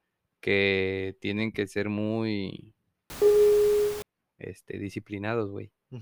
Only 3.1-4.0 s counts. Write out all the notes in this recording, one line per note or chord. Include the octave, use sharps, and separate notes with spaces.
G#4